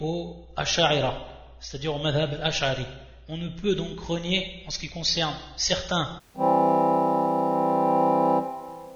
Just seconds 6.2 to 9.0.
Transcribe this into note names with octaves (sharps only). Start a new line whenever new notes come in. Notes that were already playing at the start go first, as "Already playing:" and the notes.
E3 G3 C4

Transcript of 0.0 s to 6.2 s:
au Ash'arira, c'est-à-dire au madhab al-Ash'ari. On ne peut donc renier, en ce qui concerne certains